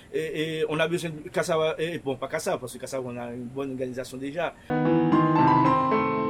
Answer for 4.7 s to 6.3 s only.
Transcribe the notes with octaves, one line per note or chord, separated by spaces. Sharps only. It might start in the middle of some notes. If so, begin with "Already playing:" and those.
Already playing: D#3 B3
E3
D#3 C6
C3 A5
B5
C4 C6
A3